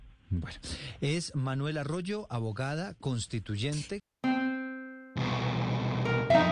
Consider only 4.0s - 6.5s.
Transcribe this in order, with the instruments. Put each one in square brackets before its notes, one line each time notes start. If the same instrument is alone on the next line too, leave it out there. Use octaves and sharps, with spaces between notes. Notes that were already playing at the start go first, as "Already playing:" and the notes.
[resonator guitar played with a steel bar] C4
[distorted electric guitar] C2 B2
[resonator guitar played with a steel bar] A#4
[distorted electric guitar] F#2 F3 [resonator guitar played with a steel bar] D#4 E5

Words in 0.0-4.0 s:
Bueno, es Manuel Arroyo, abogada, constituyente.